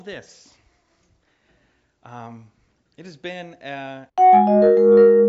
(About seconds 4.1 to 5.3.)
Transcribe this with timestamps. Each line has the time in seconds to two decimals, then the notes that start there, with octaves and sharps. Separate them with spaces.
4.18 F#4 F#5
4.33 G#3 G#5
4.47 F#4 D#5
4.62 F#4 A#4
4.77 G#3 A#4
4.92 F#4
4.97 A#4
5.07 G#3